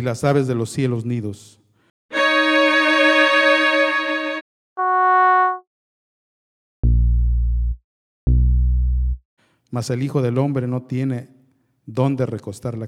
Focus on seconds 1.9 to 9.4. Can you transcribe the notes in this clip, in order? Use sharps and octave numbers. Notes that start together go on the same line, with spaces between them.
D#4 C#5
F#4
A#1
B1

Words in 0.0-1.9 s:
las aves de los cielos nidos,